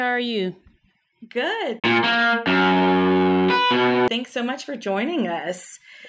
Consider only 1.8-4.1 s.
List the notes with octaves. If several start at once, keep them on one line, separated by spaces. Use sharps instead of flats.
A#2
A#3
F#2
B4
B2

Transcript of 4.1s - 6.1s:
Thanks so much for joining us.